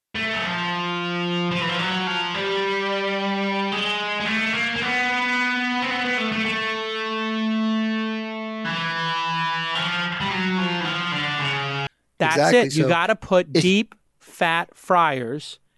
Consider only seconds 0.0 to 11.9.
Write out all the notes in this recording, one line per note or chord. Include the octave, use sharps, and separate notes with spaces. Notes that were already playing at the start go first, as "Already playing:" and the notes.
A3
F#3
F3
F3
E3
F3
F#3
F3
G3
G#3
G#3
A3
A#3
A#3
B3
C4
B3
B3
A3
A3
A3
E3
F3
G3
F#3
F3
E3
F3
D3
C#3